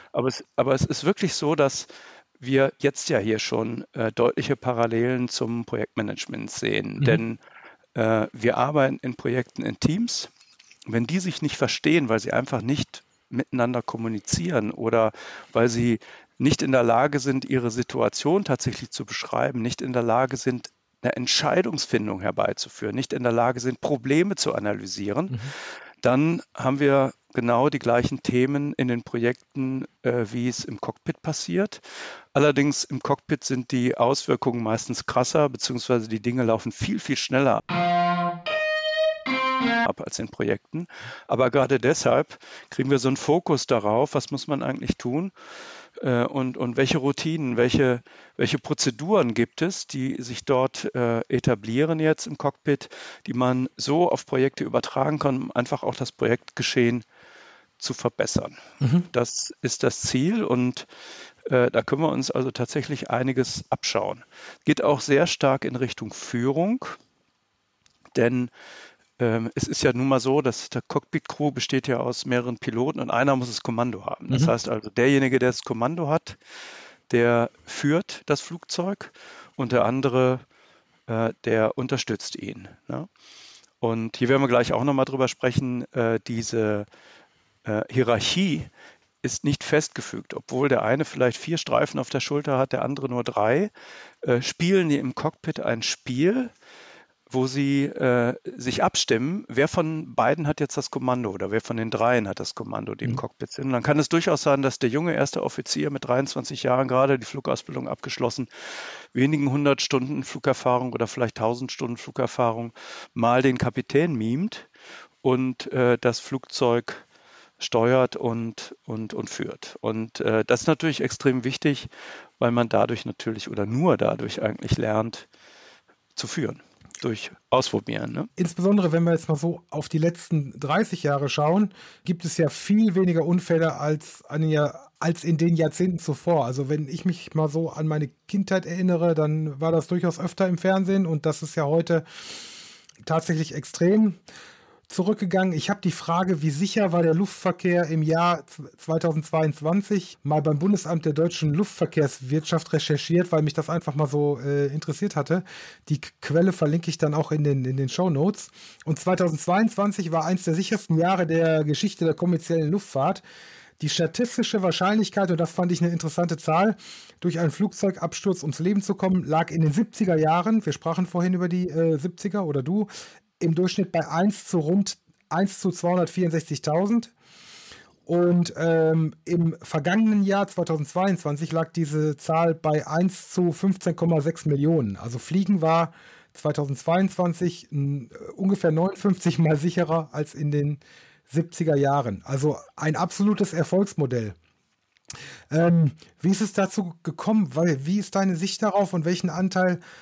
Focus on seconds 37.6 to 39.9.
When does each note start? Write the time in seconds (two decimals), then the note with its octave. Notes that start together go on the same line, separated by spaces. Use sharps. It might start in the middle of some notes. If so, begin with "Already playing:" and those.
37.70 F3
38.47 D#5
39.27 C4
39.61 A#3